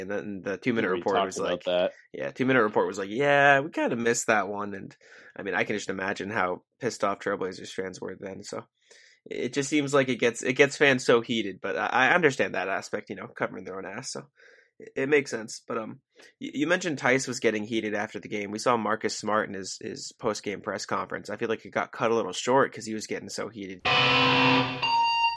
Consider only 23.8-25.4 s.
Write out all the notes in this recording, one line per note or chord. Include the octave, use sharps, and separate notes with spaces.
C3 B3
A#5